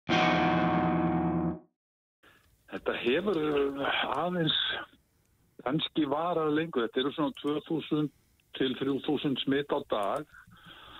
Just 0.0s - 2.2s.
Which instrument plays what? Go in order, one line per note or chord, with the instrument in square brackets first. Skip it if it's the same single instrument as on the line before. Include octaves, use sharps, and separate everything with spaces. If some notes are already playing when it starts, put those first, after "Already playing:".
[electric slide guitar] E2 F3 F#3 D#4 F#4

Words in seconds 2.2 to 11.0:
Þetta hefur aðeins kannski varað lengur. Þetta eru svona 2000 til 3000 smitt á dag